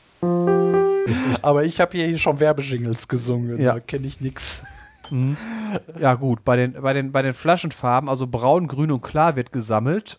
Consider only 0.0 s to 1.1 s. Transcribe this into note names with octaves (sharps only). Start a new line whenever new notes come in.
F3
G4
G4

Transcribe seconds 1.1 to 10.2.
Aber ich habe hier schon Werbejingles gesungen, ja. da kenne ich nichts. Mhm. Ja, gut. Bei den, bei, den, bei den Flaschenfarben, also braun, grün und klar, wird gesammelt.